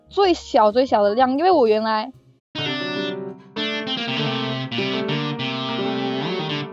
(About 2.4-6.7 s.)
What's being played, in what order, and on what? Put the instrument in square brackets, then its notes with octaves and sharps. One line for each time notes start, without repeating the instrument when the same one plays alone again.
[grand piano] D3 [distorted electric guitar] D#4
[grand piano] C3 [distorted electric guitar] D4
[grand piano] F#3
G3
[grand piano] A3 [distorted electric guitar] D4
[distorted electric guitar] C4
A#3
[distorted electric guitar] C3 [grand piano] A#3
[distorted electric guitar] D3 [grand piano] A3
[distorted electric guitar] C3
A#2
[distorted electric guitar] C3 [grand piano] G3
[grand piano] A3
[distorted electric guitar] D3 [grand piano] A#3
[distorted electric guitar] C3
[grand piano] A#3
G3
A3
[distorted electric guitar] F#3
D#3
D3